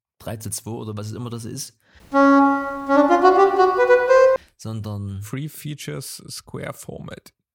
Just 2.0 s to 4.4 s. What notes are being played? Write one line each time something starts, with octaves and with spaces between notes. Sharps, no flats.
C#4
C#4
D4
F4
F#4
G4
F#4
B4
B4
C5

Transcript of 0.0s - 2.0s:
3 zu 2 oder was immer das ist,